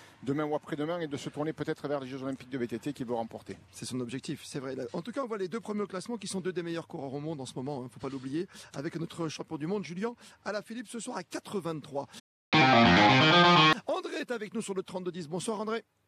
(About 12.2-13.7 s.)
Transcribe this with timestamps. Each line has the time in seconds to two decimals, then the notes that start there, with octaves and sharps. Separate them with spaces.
12.54 D#3
12.61 C3
12.73 A#2
12.85 F2
12.96 G#2
13.09 C3
13.21 D#3
13.32 F3
13.45 F3
13.57 D#3